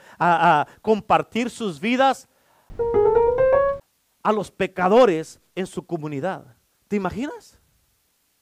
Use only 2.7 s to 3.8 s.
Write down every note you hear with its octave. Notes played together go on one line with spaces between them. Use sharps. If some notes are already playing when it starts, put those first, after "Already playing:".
A#4
G#4
A4
A#4
B4
C5
C#5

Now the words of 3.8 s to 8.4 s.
a los pecadores en su comunidad. ¿Te imaginas?